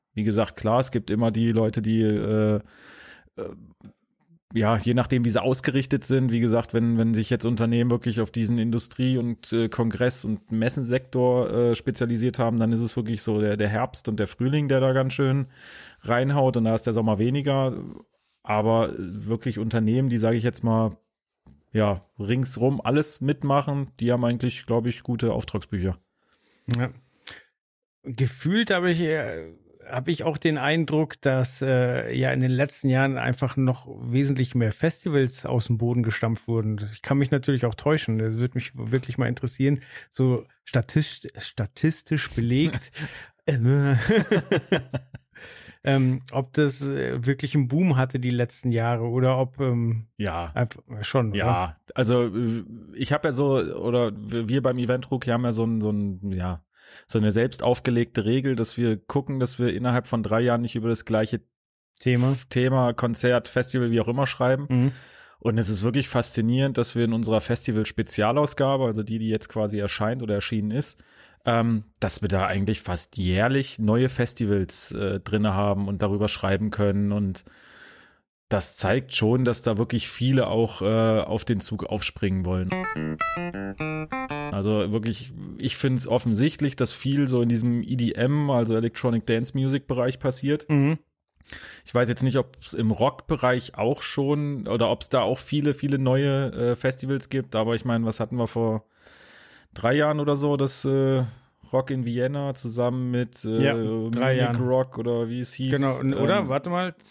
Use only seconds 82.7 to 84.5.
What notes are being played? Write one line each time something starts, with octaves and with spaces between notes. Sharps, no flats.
F#3
A4
D#2
E5
F3
G2
D#3
C4
D3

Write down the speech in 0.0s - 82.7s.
Wie gesagt, klar, es gibt immer die Leute, die äh, äh ja, je nachdem, wie sie ausgerichtet sind, wie gesagt, wenn, wenn sich jetzt Unternehmen wirklich auf diesen Industrie- und äh, Kongress- und Messensektor äh, spezialisiert haben, dann ist es wirklich so der, der Herbst und der Frühling, der da ganz schön reinhaut und da ist der Sommer weniger. Aber wirklich Unternehmen, die, sage ich jetzt mal, ja, ringsrum alles mitmachen, die haben eigentlich, glaube ich, gute Auftragsbücher. Ja. Gefühlt habe ich habe ich auch den Eindruck, dass äh, ja in den letzten Jahren einfach noch wesentlich mehr Festivals aus dem Boden gestampft wurden. Ich kann mich natürlich auch täuschen. Das würde mich wirklich mal interessieren. So statistisch, statistisch belegt. ähm, ob das äh, wirklich einen Boom hatte die letzten Jahre oder ob ähm, ja schon ja oder? also ich habe ja so oder wir beim Event Rookie haben ja so ein so ein ja so eine selbst aufgelegte Regel, dass wir gucken, dass wir innerhalb von drei Jahren nicht über das gleiche Thema, Thema Konzert, Festival, wie auch immer schreiben. Mhm. Und es ist wirklich faszinierend, dass wir in unserer Festival-Spezialausgabe, also die, die jetzt quasi erscheint oder erschienen ist, ähm, dass wir da eigentlich fast jährlich neue Festivals äh, drinne haben und darüber schreiben können und das zeigt schon, dass da wirklich viele auch äh, auf den Zug aufspringen wollen.